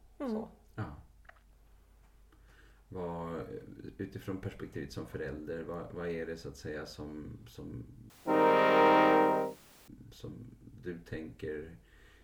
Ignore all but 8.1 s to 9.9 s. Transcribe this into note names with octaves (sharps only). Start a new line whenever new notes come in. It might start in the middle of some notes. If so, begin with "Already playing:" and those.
G#2 D#3 G3 C4 D#4 A#4